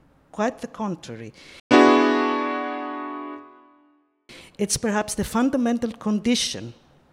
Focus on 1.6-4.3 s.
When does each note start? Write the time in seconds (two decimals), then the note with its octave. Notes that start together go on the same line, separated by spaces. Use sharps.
1.71 B3 D4 E4 F#4 G#4